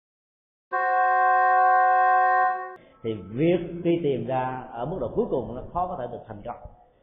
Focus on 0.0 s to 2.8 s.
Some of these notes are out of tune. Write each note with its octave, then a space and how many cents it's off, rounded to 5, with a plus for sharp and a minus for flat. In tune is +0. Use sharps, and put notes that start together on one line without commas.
F#4 +0 C5 +0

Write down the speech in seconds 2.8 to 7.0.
thì việc đi tìm ra ở mức độ cuối cùng nó khó có thể được thành công.